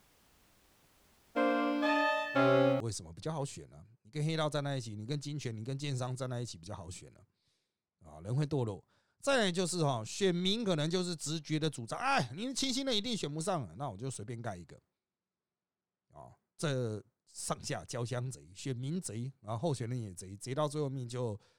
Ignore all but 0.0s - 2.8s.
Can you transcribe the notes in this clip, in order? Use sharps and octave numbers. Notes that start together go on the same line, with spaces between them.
A#3 D4 C5
D#5 A5
C3 C#4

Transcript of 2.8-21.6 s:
为什么比较好选呢？你跟黑道站在一起，你跟金权、你跟建商站在一起比较好选呢？啊，人会堕落。再来就是哈，选民可能就是直觉的主张，哎，你清新的一定选不上，那我就随便盖一个。啊，这上下交相贼，选民贼，然后候选人也贼，贼到最后面就